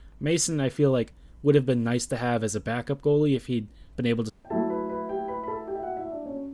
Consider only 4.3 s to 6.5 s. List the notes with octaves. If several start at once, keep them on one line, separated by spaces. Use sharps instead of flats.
G5
F#3 A3 E4 A4 A5
B4 B5
B4 B5
G4 G5
B4 B5
B5
A4 A5
G4 G5
E5
F#4 F#5
E4 E5
D4 D5
C#4 C#5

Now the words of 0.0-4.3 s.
Mason, I feel like, would have been nice to have as a backup goalie if he'd been able to